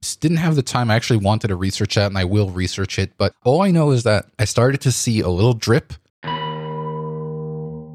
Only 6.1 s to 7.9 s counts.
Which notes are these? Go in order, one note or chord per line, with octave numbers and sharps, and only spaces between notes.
D#2 B5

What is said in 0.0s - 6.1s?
didn't have the time. I actually wanted to research that, and I will research it. But all I know is that I started to see a little drip,